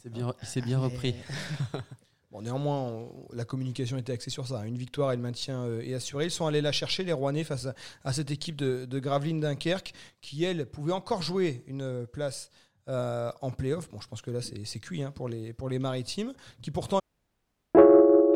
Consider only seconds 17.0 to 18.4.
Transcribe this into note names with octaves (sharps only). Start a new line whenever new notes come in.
E4 F4 G#4 C#5